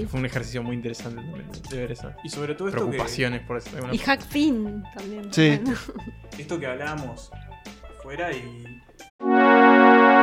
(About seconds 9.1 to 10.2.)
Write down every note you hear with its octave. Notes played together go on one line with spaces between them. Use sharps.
A#3 C#4 F#4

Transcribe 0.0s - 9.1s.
que fue un ejercicio muy interesante también de ver esas Y sobre todo esto que- preocupaciones por eso. Y Hack Finn también. Sí. Bueno. Esto que hablábamos afuera y